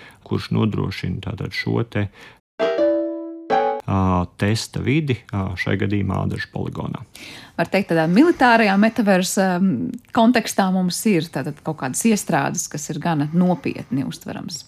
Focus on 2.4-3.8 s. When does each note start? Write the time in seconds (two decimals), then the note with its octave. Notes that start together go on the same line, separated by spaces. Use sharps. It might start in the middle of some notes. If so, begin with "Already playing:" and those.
2.59 G4 G#4 A#4 E5
2.78 E4 D5
3.50 B3 A4 C#5 G5 G#5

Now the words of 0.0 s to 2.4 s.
kurš nodrošina šo